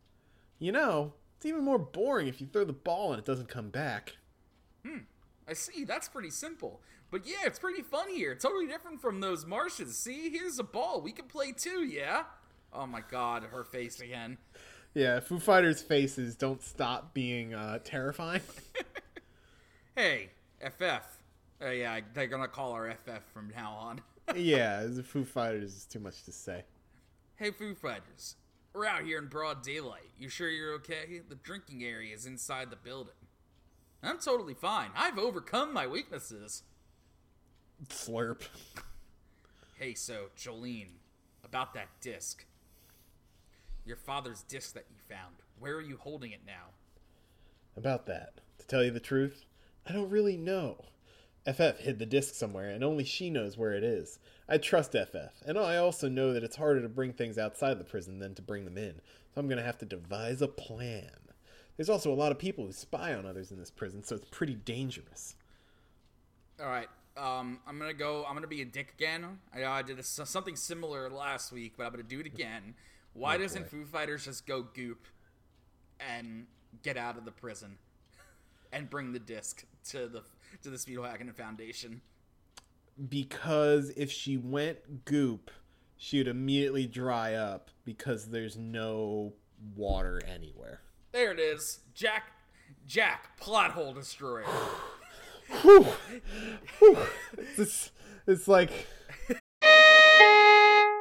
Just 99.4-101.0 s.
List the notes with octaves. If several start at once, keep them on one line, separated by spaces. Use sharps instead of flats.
D#5
G#4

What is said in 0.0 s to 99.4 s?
You know, it's even more boring if you throw the ball and it doesn't come back. Hmm. I see. That's pretty simple. But yeah, it's pretty fun here. Totally different from those marshes. See, here's a ball. We can play too, yeah? Oh my god, her face again. Yeah, Foo Fighters' faces don't stop being uh, terrifying. Hey, FF. Uh, yeah, they're gonna call her FF from now on. yeah, the Foo Fighters is too much to say. hey, Foo Fighters. We're out here in broad daylight. You sure you're okay? The drinking area is inside the building. I'm totally fine. I've overcome my weaknesses. Slurp. Hey, so, Jolyne, about that disc. Your father's disc that you found. Where are you holding it now? About that, to tell you the truth, I don't really know. FF hid the disc somewhere, and only she knows where it is. I trust FF, and I also know that it's harder to bring things outside the prison than to bring them in, so I'm gonna have to devise a plan. There's also a lot of people who spy on others in this prison, so it's pretty dangerous. All right. Um, I'm gonna go. I'm gonna be a dick again. I, I did a, something similar last week, but I'm gonna do it again. Why Oh, doesn't. Foo Fighters just go goop and get out of the prison and bring the disc to the to the Speedwagon Foundation? Because if she went goop, she would immediately dry up because there's no water anywhere. There it is, Jack. Jack, plot hole destroyer. Whew. Whew. It's, it's like